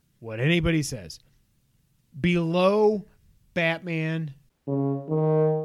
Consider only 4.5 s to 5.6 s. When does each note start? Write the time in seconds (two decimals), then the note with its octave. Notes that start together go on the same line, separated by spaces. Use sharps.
4.67 C#3
5.09 D#3